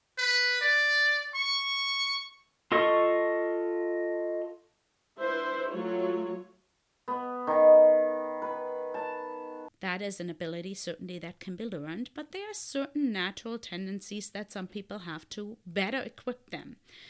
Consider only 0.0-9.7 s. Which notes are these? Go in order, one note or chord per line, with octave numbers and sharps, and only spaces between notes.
B4
D5
C#6
F4 A4 D#5 C#6
D4 E4 B4 C5 E5
F#3 A3 F4 F#4 C#5
B3
D#3
B4
A5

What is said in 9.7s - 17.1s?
That is an ability certainly that can be learned, but there are certain natural tendencies that some people have to better equip them.